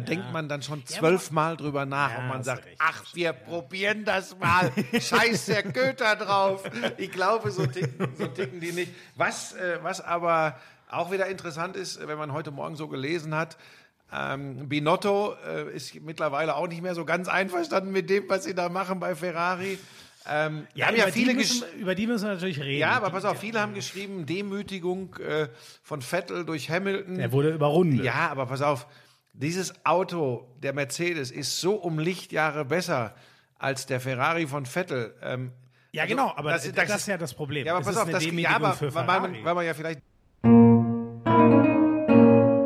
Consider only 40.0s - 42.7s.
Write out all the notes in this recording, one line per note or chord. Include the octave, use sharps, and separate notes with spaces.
A#2 A#3
A#2 A#3 E4
D#4
C#4
D#4
A#2 A#3 C#4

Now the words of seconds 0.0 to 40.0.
denkt man dann schon zwölfmal drüber nach Ja, und man sagt, ach, wir probieren das mal. Scheiß der Götter drauf. Ich glaube, so ticken, so ticken die nicht. Was, äh, was aber auch wieder interessant ist, wenn man heute Morgen so gelesen hat, ähm, Binotto äh, ist mittlerweile auch nicht mehr so ganz einverstanden mit dem, was sie da machen bei Ferrari. Ähm, Ja, haben ja über, viele die müssen, über die müssen wir natürlich reden. ja, aber pass auf, viele haben geschrieben, Demütigung äh, von Vettel durch Hamilton. Er wurde überrundet. Ja, aber pass auf, dieses Auto, der Mercedes, ist so um Lichtjahre besser als der Ferrari von Vettel. Ähm, Ja, Also, genau, aber das- das, das das ist- ja das Problem. Ja, aber Es pass auf, das, ja, aber für weil man, weil man ja vielleicht